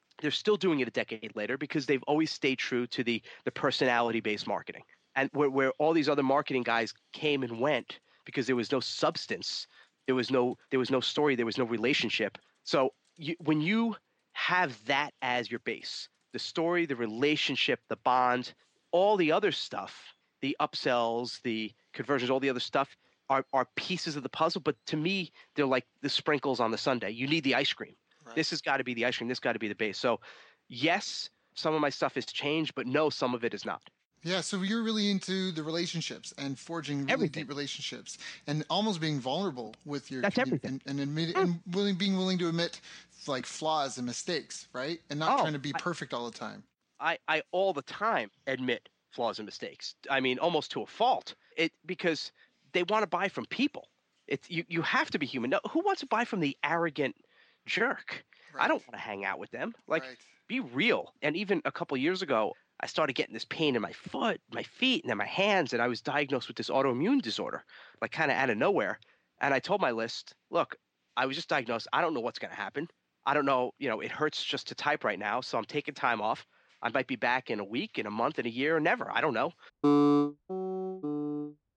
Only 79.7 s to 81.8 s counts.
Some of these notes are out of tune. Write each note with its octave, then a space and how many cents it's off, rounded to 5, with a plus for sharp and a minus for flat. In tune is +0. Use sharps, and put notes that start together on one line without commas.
D3 -20
F#3 +25
D3 +10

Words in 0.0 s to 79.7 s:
They're still doing it a decade later because they've always stayed true to the the personality based marketing, and where, where all these other marketing guys came and went because there was no substance, there was no there was no story, there was no relationship. So you, when you have that as your base, the story, the relationship, the bond, all the other stuff, the upsells, the conversions, all the other stuff are, are pieces of the puzzle. But to me, they're like the sprinkles on the sundae. You need the ice cream. Right. This has got to be the ice cream. This got to be the base. So, yes, some of my stuff has changed, but no, some of it is not. Yeah, so you're really into the relationships and forging really Everything. deep relationships and almost being vulnerable with your That's everything. and, and admit hmm. and willing being willing to admit like flaws and mistakes, right? And not Oh, trying to be perfect all the time. I, I all the time admit flaws and mistakes. I mean, almost to a fault. It because they want to buy from people. It's you, you have to be human. No, who wants to buy from the arrogant jerk? Right. I don't want to hang out with them. Like, right. be real. And even a couple years ago, I started getting this pain in my foot, my feet, and then my hands, and I was diagnosed with this autoimmune disorder, like kind of out of nowhere. And I told my list, look, I was just diagnosed. I don't know what's going to happen. I don't know. You know, it hurts just to type right now, so I'm taking time off. I might be back in a week, in a month, in a year, or never. I don't know.